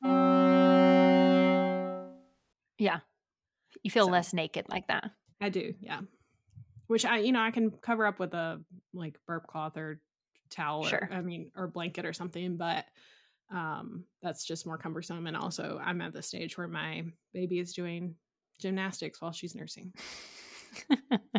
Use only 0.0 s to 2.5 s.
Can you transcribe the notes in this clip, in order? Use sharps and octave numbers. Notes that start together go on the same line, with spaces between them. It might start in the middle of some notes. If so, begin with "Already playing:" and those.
F#3 C4